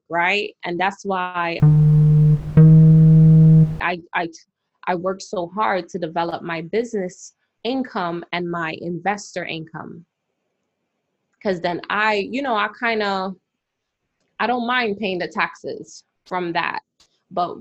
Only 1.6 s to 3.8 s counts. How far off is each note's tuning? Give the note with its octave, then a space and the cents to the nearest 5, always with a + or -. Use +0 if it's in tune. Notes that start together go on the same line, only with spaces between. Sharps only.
D#3 -45
D#3 +35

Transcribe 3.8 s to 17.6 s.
I I I work so hard to develop my business income and my investor income. Because then I, you know, I kind of, I don't mind paying the taxes from that. But